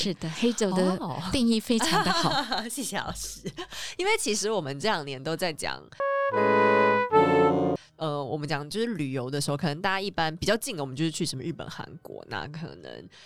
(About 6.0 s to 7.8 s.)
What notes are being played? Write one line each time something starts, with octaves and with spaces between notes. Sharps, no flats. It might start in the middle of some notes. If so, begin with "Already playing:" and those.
Already playing: C#5
A2 G#3 C#4 B4
F#2 D3 F3 A4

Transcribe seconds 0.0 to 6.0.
是的，黑酒的哦定义非常的好。谢谢老师。因为其实我们这两年都在讲，